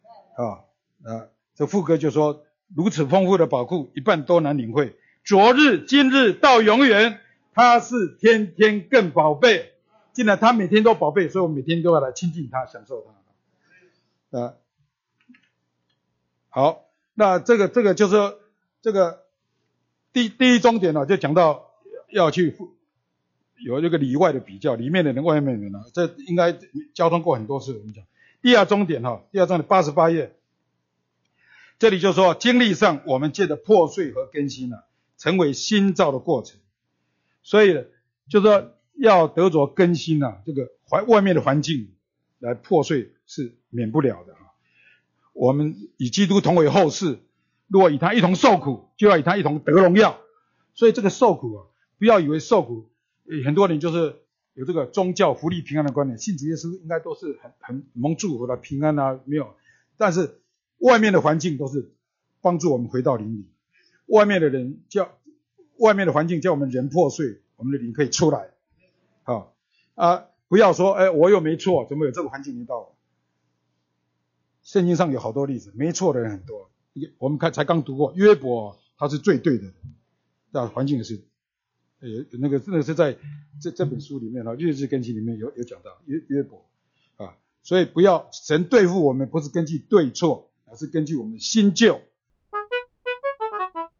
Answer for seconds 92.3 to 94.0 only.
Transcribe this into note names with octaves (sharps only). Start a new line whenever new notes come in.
G#4
B4
B4
C#5
A4
G#4
F#4
E4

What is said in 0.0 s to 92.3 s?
啊啊！这副歌就说如此丰富的宝库，一半都难领会。昨日、今日到永远，他是天天更宝贝。既然他每天都宝贝，所以我每天都要来亲近他，享受他啊。好，那这个这个就是这个第第一终点呢，就讲到要去。有这个里外的比较，里面的人、外面的人呢，这应该交通过很多次。我们讲第二终点哈，第二章的八十八页，这里就说经历上我们借着破碎和更新呢，成为新造的过程。所以就说要得着更新呢，这个环外面的环境来破碎是免不了的啊。我们与基督同为后世，如果与他一同受苦，就要与他一同得荣耀。所以这个受苦啊，不要以为受苦。很多人就是有这个宗教福利平安的观念，信主耶稣应该都是很很蒙祝福的平安啊，没有。但是外面的环境都是帮助我们回到灵里，外面的人叫外面的环境叫我们人破碎，我们的灵可以出来。啊，不要说哎，我又没错，怎么有这个环境领导我？圣经上有好多例子，没错的人很多。我们看才刚读过约伯，他是最对的，那环境也是。呃那个真的是在这这本书里面啊，日志更新里面有有讲到约约伯啊，所以不要神对付我们不是根据对错，而是根据我们新旧。